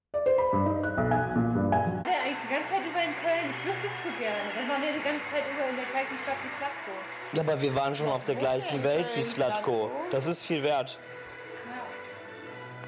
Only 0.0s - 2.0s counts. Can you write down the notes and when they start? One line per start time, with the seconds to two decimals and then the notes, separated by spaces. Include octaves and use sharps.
0.14 D5
0.26 C5
0.38 B5
0.53 G2
0.66 D#4
0.83 F#6
0.98 B1
1.11 G#5
1.36 A#2
1.55 G2
1.72 G#5
1.86 F#3